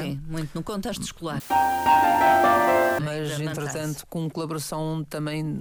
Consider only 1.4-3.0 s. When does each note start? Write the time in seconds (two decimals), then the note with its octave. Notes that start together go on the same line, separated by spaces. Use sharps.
1.50 F2 G5 A#5
1.86 F2 G5 A#5
2.03 F5 A5
2.21 F3 E5 G5
2.44 D5 F5
2.56 F3
2.67 C5 E5